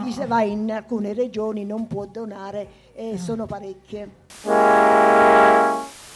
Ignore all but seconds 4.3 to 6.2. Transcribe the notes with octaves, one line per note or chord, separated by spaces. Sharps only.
G#3 A#3 C#4 E4 G4 A#4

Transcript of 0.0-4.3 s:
chi se va in alcune regioni non può donare e sono parecchie.